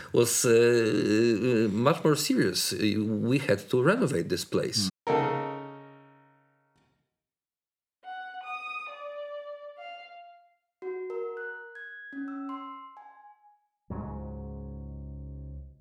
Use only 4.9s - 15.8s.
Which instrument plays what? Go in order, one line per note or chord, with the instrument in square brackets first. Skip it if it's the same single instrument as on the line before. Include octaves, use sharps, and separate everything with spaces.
[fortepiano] C#3 D#4 A4 A#4
[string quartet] F#5
D#6
D5
F5
[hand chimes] F#4
A#4
F#6
G#6
C#4
E6
C6
G#5
[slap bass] C#2 G#2 F#3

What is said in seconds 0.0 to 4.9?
was uh, much more serious. We had to renovate this place.